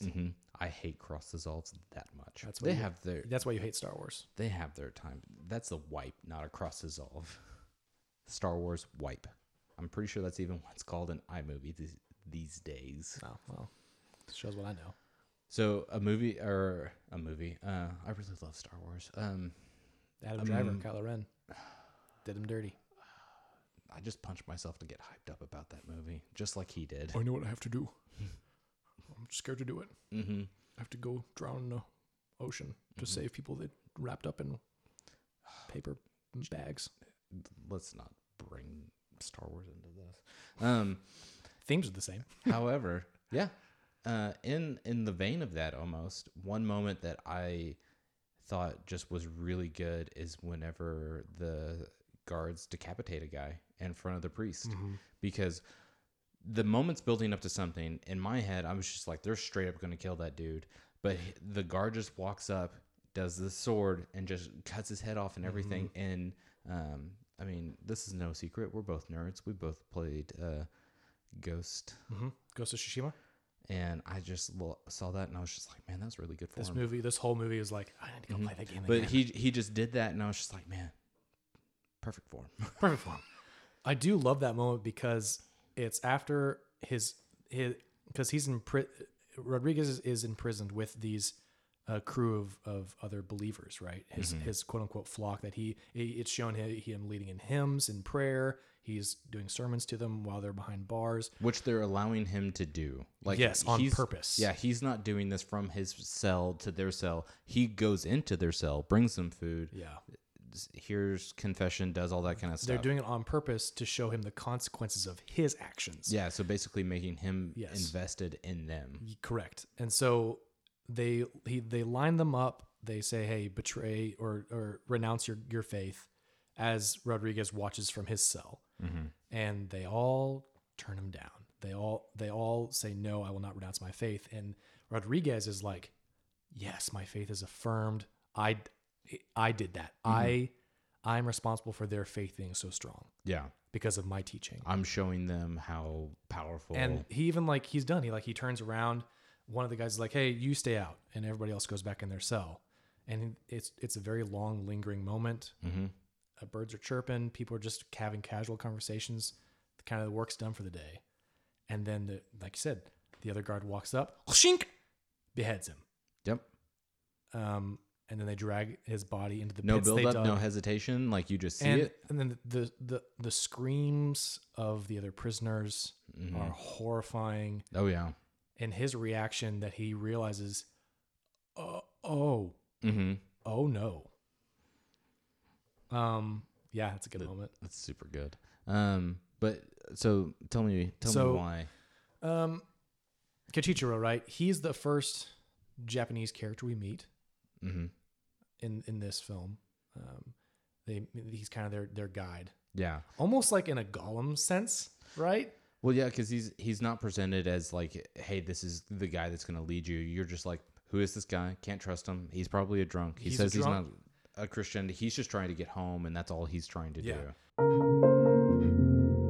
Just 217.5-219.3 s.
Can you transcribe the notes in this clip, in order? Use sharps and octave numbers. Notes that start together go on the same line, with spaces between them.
C#3 A#4
C#3
A#4
C#3
A#3 C5
A#3
A#4
A#3
F2
F1
C3
C3
C3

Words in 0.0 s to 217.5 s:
Mhm. I hate cross dissolves that much. That's what they you- have their That's why you hate Star Wars. they have their time. That's a wipe, not a cross dissolve. Star Wars wipe. I'm pretty sure that's even what's called an iMovie these, these days. Oh well, shows what I know. So a movie or a movie. Uh, I really love Star Wars. Um, Adam Driver, Kylo Ren, did him dirty. I just punched myself to get hyped up about that movie, just like he did. I know what I have to do. I'm scared to do it. Mm-hmm. I have to go drown in the ocean to save people that wrapped up in paper bags. Let's not bring Star Wars into this. Um, Themes are the same. However, yeah, uh, in in the vein of that, almost one moment that I thought just was really good is whenever the guards decapitate a guy in front of the priest, because the moments building up to something in my head, I was just like, they're straight up going to kill that dude, but the guard just walks up, does the sword, and just cuts his head off and everything, and um. I mean, this is no secret. We're both nerds. We both played uh, Ghost Mm-hmm. Ghost of Tsushima. and I just saw that and I was just like, man, that's really good for This him. movie, this whole movie is like, I need to go play that game Mm-hmm. But again. he he just did that and I was just like, man, perfect form. perfect form. I do love that moment because it's after his his because he's in pri- Rodrigues is, is imprisoned with these uh, crew of, of other believers, right? His his quote unquote flock that he it's shown him, him leading in hymns in prayer. He's doing sermons to them while they're behind bars. which they're allowing him to do. Like Yes, on purpose. Yeah, he's not doing this from his cell to their cell. He goes into their cell, brings them food, Yeah, hears confession, does all that kind of stuff. they're doing it on purpose to show him the consequences of his actions. yeah, so basically making him Yes. invested in them. Correct. And so they he they line them up. They say, "Hey, betray or or renounce your your faith," as Rodrigues watches from his cell, mm-hmm. and they all turn him down. They all they all say, "No, I will not renounce my faith." And Rodrigues is like, "Yes, my faith is affirmed. I I did that. I I'm responsible for their faith being so strong Yeah. because of my teaching." I'm showing them how powerful And he even like he's done. He like he turns around. One of the guys is like, "Hey, you stay out," and everybody else goes back in their cell. And it's it's a very long, lingering moment. Mm-hmm. Uh, birds are chirping. People are just having casual conversations. The kind of the work's done for the day. And then, the, like you said, the other guard walks up, shink, beheads him. Yep. Um, and then they drag his body into the No pits build up, dug. no hesitation. Like you just see and, it. and then the, the the screams of the other prisoners Mm-hmm. are horrifying. Oh yeah. and his reaction that he realizes, oh, oh, Mm-hmm. oh no. Um, yeah, that's a good moment. That's super good. Um, but so tell me, tell So- me why. Um, Kachichiro, right? He's the first Japanese character we meet Mm-hmm. in in this film. Um, they he's kind of their their guide, Yeah. almost like in a Gollum sense, right? Well, yeah, because he's he's not presented as like, hey, this is the guy that's going to lead you. You're just like, who is this guy? Can't trust him. He's probably a drunk. He He's says he's not a Christian. He's just trying to get home, and that's all he's trying to do.